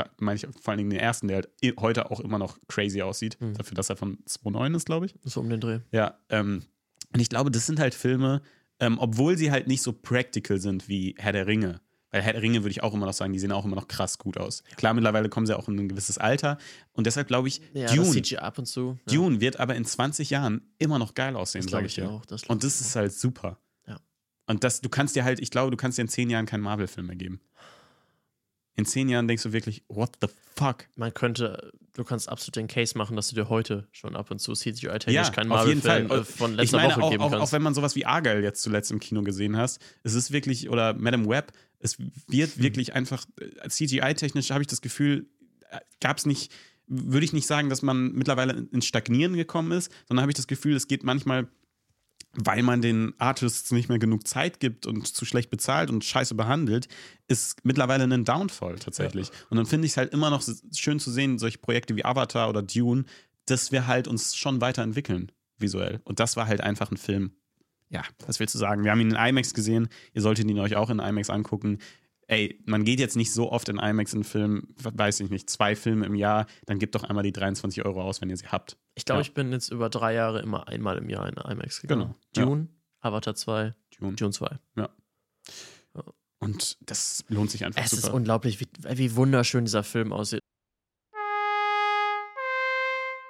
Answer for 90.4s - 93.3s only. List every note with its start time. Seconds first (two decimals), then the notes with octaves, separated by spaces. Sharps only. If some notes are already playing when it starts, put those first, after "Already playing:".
91.15 G#4
92.38 C5